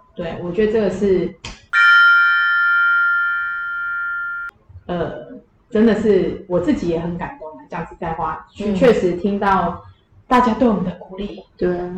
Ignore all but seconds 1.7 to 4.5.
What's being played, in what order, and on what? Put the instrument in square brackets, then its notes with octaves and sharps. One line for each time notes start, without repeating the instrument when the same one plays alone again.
[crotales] F6 G6 A6 A#6 D7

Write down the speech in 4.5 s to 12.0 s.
呃，真的是我自己也很感动的。这样子在话，确嗯确实听到大家对我们的鼓励，对，